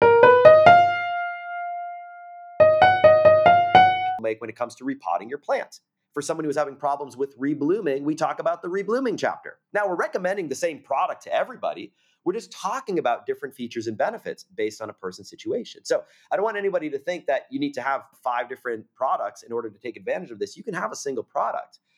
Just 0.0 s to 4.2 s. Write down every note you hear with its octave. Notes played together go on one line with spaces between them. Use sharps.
A#4
B4
D#5
F5
D#5
F#5
D#5
D#5
F5
F#5